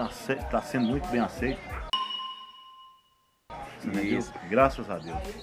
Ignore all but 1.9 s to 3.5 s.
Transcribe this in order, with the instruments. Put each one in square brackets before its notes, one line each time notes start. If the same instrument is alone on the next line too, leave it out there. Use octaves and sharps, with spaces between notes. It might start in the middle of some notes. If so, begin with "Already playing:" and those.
[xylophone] C6